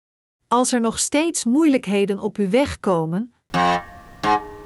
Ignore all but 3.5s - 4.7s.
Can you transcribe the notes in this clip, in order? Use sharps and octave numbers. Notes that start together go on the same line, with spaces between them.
F2
G#2